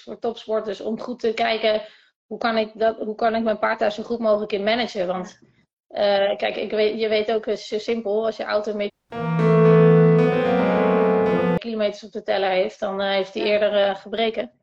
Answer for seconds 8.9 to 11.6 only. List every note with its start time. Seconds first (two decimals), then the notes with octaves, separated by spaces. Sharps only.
9.12 E3 A#3
9.39 A3
9.65 B3
10.18 F#3 B3
10.32 C4
10.46 A#3
10.59 G#3
10.73 A3
11.26 F3 B3